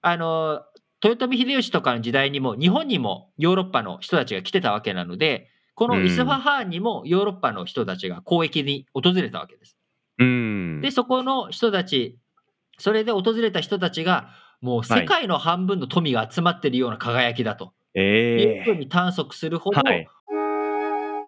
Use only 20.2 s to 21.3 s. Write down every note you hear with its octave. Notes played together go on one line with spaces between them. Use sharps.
D#4 G#4 F#5 G#5